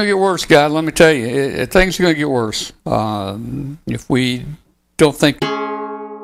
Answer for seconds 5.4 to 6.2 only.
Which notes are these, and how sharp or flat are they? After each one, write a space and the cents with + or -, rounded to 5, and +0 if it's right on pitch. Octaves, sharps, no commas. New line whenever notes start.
G#3 +40 C#4 +0 G#4 +0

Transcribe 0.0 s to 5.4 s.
going to get worse, guys. Let me tell you, it, it, things are going to get worse. Um, if we don't think